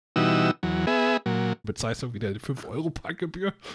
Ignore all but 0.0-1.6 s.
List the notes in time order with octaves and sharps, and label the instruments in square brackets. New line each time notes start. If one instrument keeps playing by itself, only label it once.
[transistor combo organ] B2 E3 G3 D#4 F#4 E6
E2 F#3
B3 G#4 E5
A#2 F#3